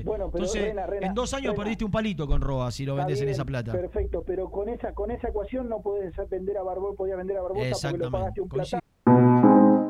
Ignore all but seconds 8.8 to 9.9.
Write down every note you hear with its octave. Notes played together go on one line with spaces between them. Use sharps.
B2
G#3 C4 D#4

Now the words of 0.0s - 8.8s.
Bueno, pero Entonces, Rena, Rena, en dos años Rena. perdiste un palito con Roa si lo está vendes en bien, esa plata. Perfecto, pero con esa con esa ecuación no podés vender a Barbosa, podía vender a Barbosa porque lo pagaste un coincido.